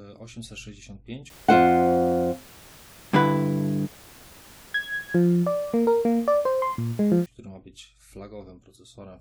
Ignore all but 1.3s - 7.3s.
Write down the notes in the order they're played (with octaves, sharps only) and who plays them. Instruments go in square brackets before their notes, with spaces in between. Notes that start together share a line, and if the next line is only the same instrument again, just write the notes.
[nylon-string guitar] F2 F4 C5 F#5
[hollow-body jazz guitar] G2 D3 E4 B4
[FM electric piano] G#6
F3
D5
A#3
A#4
A#3
D5
C5
C6
A#2
G#3
F3